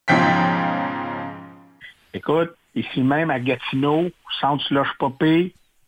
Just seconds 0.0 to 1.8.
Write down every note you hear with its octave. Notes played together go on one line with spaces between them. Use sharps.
B1 G#2 C#3 F3 G5 B6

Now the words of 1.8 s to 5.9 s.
Écoute, ici même à Gatineau, Centre Slush Popé,